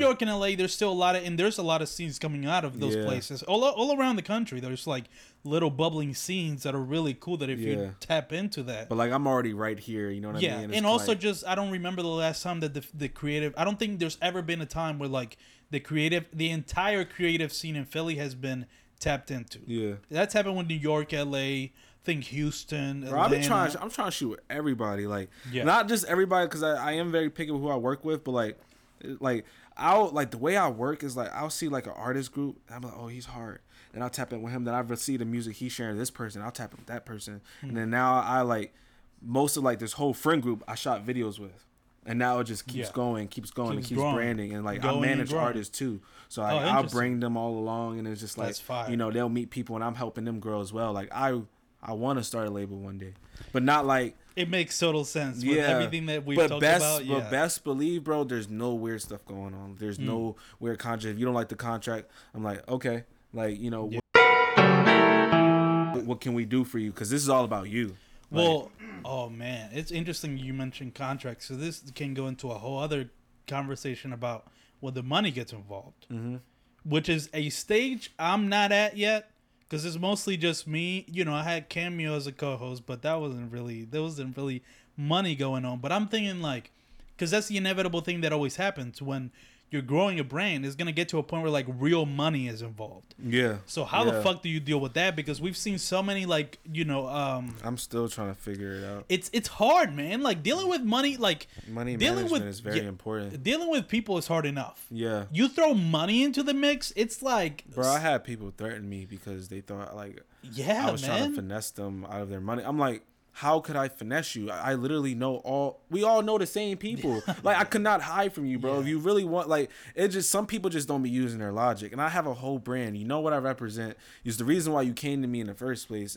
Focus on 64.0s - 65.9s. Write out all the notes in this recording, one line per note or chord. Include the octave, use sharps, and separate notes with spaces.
A#4 B4 F5 F#5
C#3 F#3 G3 A3
A3 E4 G4 A#4
E3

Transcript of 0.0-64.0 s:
York and LA, there's still a lot of, and there's a lot of scenes coming out of those Yeah. places all all around the country. There's like little bubbling scenes that are really cool. That if Yeah. you tap into that, but like I'm already right here. You know what yeah, I mean? Yeah, and, it's also like- just I don't remember the last time that the the creative. I don't think there's ever been a time where like the creative, the entire creative scene in Philly has been tapped into. yeah. That's happened with New York, LA. I think Houston. Bro, I've been trying. I'm trying to shoot with everybody. Like, Yeah. not just everybody, because I, I am very picky with who I work with. But like, like I'll like the way I work is like I'll see like an artist group. And I'm like, oh, he's hard. And I'll tap in with him. Then I've see the music he's sharing this person. I'll tap in with that person. Hmm. And then now I like most of like this whole friend group I shot videos with. And now it just keeps Yeah. going, keeps going, Keeps and keeps growing. branding. And like Going I manage artists too, so Oh, I, I'll bring them all along, and it's just like you know they'll meet people, and I'm helping them grow as well. Like I, I want to start a label one day, but not like It makes total sense with yeah, everything that we've but talked best, about. Yeah. But best believe, bro, there's no weird stuff going on. There's Mm. no weird contract. If you don't like the contract, I'm like, okay, like you know, Yeah.